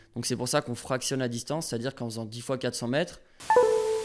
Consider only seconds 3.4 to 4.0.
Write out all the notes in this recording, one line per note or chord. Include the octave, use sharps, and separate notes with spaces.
A5
B4
A4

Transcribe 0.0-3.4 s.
Donc c'est pour ça qu'on fractionne la distance, c'est-à-dire qu'en faisant 10 fois 400 mètres,